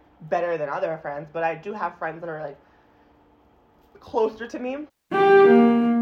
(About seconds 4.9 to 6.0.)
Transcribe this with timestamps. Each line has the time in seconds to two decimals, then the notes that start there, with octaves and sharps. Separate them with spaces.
5.13 G4
5.48 A#3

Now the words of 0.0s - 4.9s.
better than other friends, but I do have friends that are like closer to me.